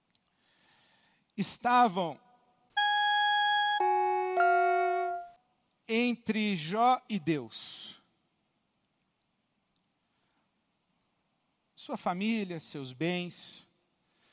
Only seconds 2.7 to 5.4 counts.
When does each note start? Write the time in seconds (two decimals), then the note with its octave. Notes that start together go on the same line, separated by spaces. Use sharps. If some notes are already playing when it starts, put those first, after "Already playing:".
2.78 G#5
3.80 F#4 G#5
4.37 F5 F6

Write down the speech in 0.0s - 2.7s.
estavam